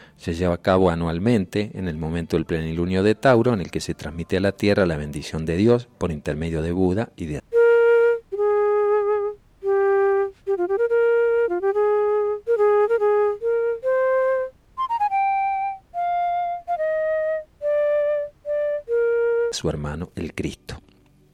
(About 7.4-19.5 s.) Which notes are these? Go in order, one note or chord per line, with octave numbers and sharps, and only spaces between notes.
A#4
G4
G#4
G4
G4
F4
G4
A#4
A#4
F4
G4
G#4
A#4
G#4
A#4
G#4
A#4
C5
C6
A#5
G#5
G5
F5
F5
D#5
D5
D5
A#4